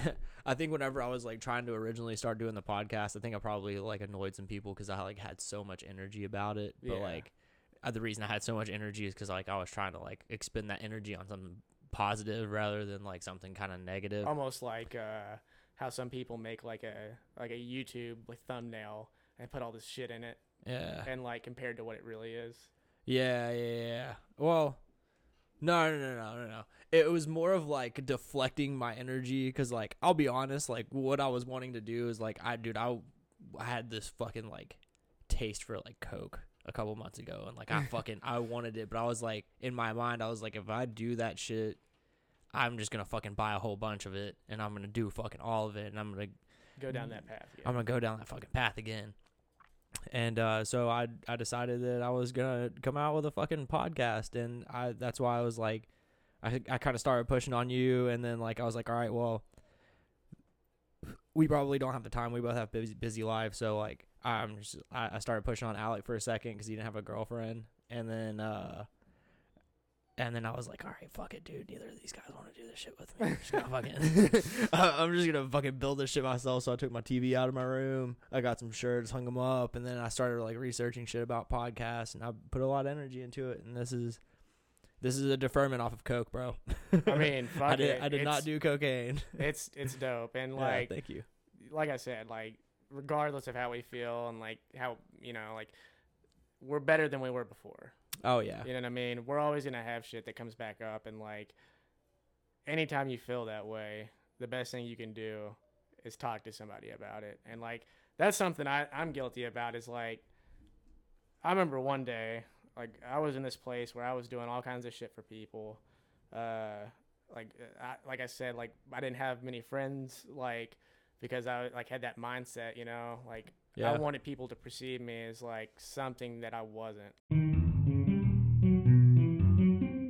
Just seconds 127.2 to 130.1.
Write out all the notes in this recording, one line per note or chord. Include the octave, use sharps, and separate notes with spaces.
D#3
E2
G1
C#3
G3
D#1
F#3
B2
E3
F#2
F#3
C4